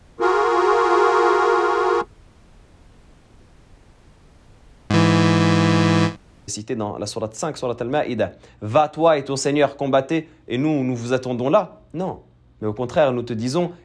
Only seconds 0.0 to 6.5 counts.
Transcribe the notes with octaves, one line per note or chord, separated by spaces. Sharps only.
F4 F#4 G#4 A#4
G#2 E3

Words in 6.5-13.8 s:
cité dans la sourate 5, sourate al-Ma'ida. Va toi et ton Seigneur combattez et nous, nous vous attendons là. Non. Mais au contraire, nous te disons,